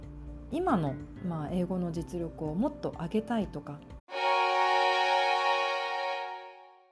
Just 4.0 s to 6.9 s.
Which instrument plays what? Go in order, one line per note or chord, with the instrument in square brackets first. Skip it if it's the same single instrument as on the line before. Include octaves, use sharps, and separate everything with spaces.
[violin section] F#4 A#4 C#5 G5 G#5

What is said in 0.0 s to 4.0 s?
今の、まあ、英語の実力をもっと上げたいとか